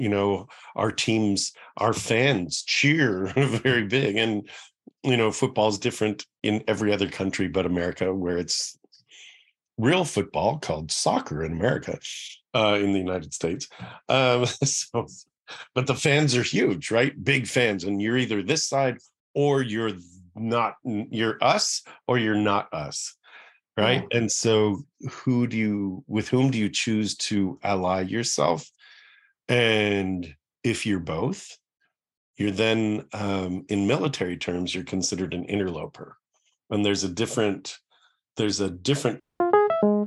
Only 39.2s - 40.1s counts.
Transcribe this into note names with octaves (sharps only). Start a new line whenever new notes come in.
F4
G#4
E5
G#3